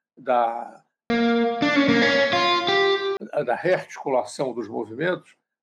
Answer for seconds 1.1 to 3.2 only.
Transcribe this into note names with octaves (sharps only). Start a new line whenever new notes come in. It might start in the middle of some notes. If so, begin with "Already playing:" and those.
Already playing: A#3
D4
C#4
A#3
C#4
F4
G4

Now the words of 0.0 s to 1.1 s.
da,